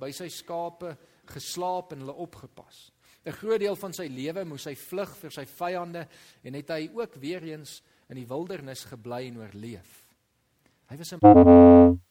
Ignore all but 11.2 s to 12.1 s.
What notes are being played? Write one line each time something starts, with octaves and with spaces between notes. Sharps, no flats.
G#2
F2
F2